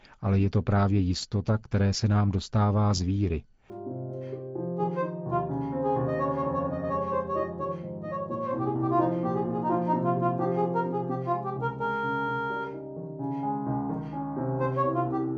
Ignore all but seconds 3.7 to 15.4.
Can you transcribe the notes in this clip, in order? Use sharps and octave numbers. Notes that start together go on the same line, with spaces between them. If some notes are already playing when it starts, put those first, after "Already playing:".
Already playing: G#2 G3 F4
C3
C4
G4
F3
D#3 G#4
C5
D#4
D#2
F4
C#3
C4
G#4
D#2
D#5
C#3 C#5
C#5
F2
C#5
F2
D#5
D#5
G#3 C#5
C#5
G4 C5
C#5
F3 D#5
D#3 C#5
G#2
G#2 D#5
C#5
A#2 C#5
C#5
C5
C2
G4
G#4
C2
G4
F4
F3 D#4
A#2 G4
G#4
A#2
G#4
D#4
F3 F4
D#4
C3
F4
C3 F4
F3 G4
G#4
G4
A#4
C3
G#4
C3 G4
F4
G#3
G4
C#2
A#4
G#3 A#4
C#3
C#3
G3
D#4
D#3
C#3
G#3
C#2
D#3
C#4
C3
C3 C5
C#5
C2
F4
C2
G4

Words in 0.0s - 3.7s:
ale je to právě jistota, které se nám dostává z víry.